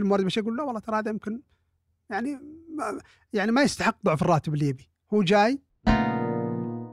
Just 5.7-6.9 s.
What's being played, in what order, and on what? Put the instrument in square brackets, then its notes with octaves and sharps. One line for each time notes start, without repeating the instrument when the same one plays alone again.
[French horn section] A#2 [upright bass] C#3 F3 [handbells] A3 [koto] B3 D#4 F4